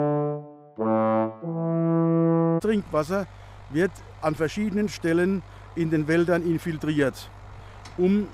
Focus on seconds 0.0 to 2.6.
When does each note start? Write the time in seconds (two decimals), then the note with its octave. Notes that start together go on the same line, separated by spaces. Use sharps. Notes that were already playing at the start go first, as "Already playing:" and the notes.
Already playing: D3
0.79 A2
1.44 E3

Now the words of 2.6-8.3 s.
Trinkwasser wird an verschiedenen Stellen in den Wäldern infiltriert, um